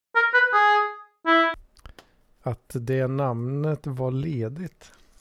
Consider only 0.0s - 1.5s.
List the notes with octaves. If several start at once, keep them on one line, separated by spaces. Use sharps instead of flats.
A#4
B4
G#4
E4